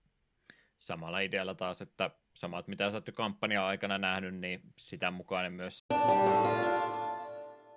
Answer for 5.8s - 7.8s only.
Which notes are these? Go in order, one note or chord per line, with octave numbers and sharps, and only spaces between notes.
D4
G3
A2
F4
D4